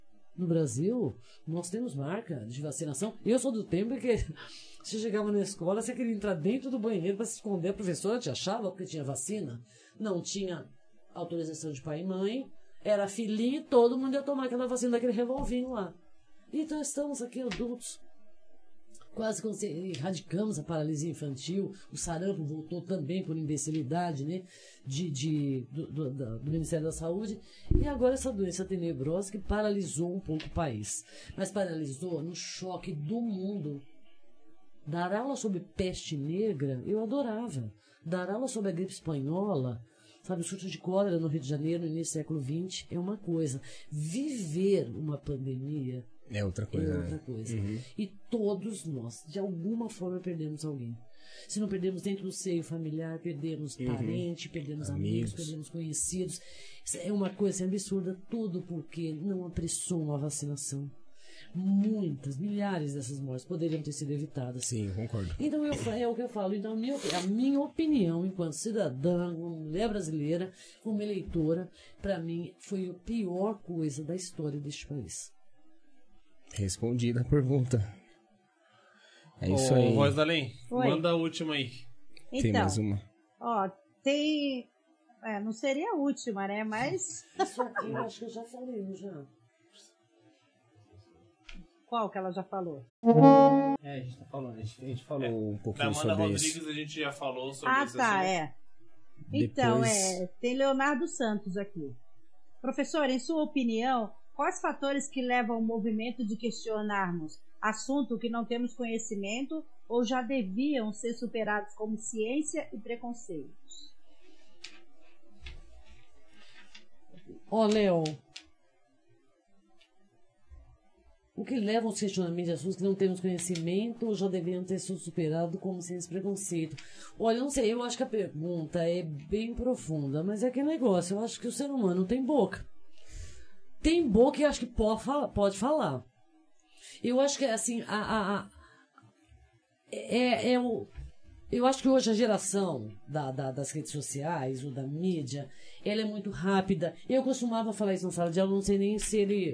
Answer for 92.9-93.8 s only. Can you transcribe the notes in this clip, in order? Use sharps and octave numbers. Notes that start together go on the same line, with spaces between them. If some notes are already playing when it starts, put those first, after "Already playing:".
A#3
D#3
C#4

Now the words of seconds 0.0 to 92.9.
No Brasil, nós temos marca de vacinação. Eu sou do tempo que você chegava na escola, você queria entrar dentro do banheiro para se esconder. A professora te achava porque tinha vacina. Não tinha autorização de pai e mãe. Era filhinho e todo mundo ia tomar aquela vacina daquele revolvinho lá. Então estamos aqui adultos. Quase erradicamos a paralisia infantil, o sarampo voltou também por imbecilidade né, de, de, do, do, do, Ministério da Saúde, e agora essa doença tenebrosa que paralisou um pouco o país. Mas paralisou no choque do mundo. Dar aula sobre peste negra, eu adorava. Dar aula sobre a gripe espanhola, sabe, o surto de cólera no Rio de Janeiro no início do século XX é uma coisa. Viver uma pandemia é outra coisa. É outra né? coisa. Uhum. E todos nós, de alguma forma, perdemos alguém. Se não perdemos dentro do seio familiar, perdemos uhum. parente, perdemos amigos. amigos, perdemos conhecidos. É uma coisa absurda, tudo porque não apressou uma vacinação. Muitas, milhares dessas mortes poderiam ter sido evitadas. Sim, concordo. Então eu, é o que eu falo. Então, a minha, a minha opinião, enquanto cidadã, como mulher brasileira, como eleitora, para mim foi a pior coisa da história deste país. Respondida a pergunta. É isso Ô, aí. Voz da Além, manda a última aí. Então, tem mais uma. Ó, tem. É, não seria a última, né? Mas. Isso aqui eu acho que eu já falei, já. Qual que ela já falou?